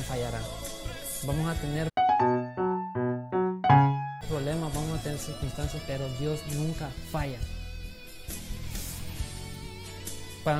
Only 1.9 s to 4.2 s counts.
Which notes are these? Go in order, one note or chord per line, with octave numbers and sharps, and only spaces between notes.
F#5
G#5
B2 A5
F#3
B2
F#3
F#5
C#3 G#5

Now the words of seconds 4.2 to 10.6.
problemas, vamos a tener circunstancias, pero Dios nunca falla. Para